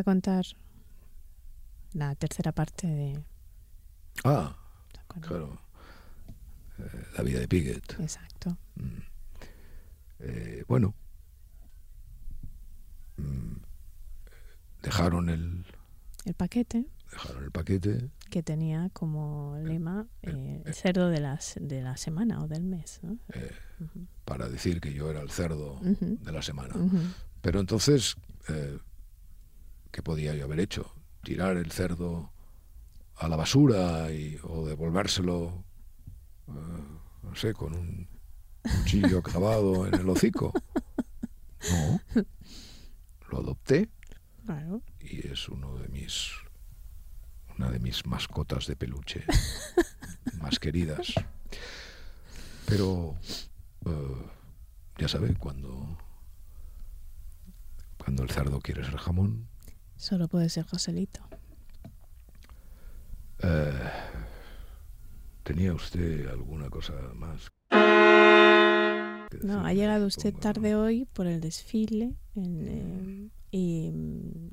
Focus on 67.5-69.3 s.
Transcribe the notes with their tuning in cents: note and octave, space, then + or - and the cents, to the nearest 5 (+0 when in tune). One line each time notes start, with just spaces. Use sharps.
G#3 +35 F4 -10